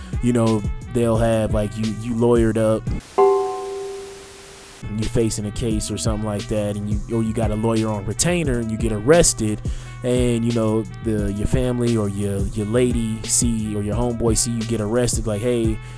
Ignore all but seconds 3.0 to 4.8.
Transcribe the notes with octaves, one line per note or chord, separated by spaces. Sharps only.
D#4 F#4 G4 B4 F#5 C6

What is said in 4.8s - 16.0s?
you facing a case or something like that, and you or you got a lawyer on retainer and you get arrested, and you know the your family or your your lady see or your homeboy see you get arrested, like hey,